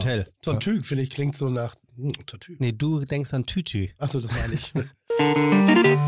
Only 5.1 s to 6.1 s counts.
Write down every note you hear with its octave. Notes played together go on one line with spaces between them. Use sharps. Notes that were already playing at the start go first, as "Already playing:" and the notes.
Already playing: A#4
D3
D3
G3
A#3 D#4
F4
D3 G4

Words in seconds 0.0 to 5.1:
Hotel. Tortue, finde ich, klingt so nach hm, Tortue. Nee, du denkst an Tütü. Achso, das meine ich.